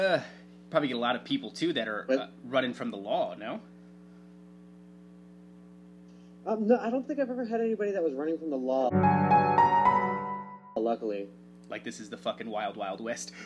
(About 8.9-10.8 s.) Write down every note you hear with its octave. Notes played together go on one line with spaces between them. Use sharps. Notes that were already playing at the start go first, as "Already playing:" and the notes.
Already playing: G2 D3 F#3
G#5
G#5
A#5
B5